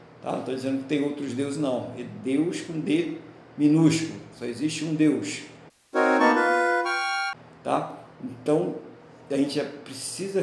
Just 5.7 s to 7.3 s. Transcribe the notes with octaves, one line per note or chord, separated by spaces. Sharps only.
C4 D#4 F#4 A#4 C#5
A#3 B3 D#4 A5 C#6
F4 B4
G5 C#6 F6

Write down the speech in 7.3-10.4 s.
tá? Então, a gente precisa